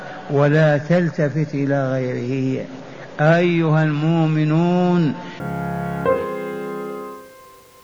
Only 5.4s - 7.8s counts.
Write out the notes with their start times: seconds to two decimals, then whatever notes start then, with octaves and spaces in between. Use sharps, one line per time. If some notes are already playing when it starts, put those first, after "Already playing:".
Already playing: C#2 C#3 F3 G#3 C#4
6.05 E3 G3 C4 F4 G#4 C5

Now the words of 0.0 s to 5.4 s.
ولا تلتفت إلى غيره. أيها المؤمنون